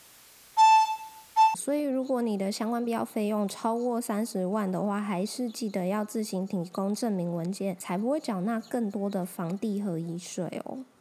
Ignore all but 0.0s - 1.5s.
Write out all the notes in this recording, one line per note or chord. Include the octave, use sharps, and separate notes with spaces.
A5
A5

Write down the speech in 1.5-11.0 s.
所以如果你的相关必要费用超过三十万的话，还是记得要自行提供证明。文件才不会缴纳更多的房地合一税哦。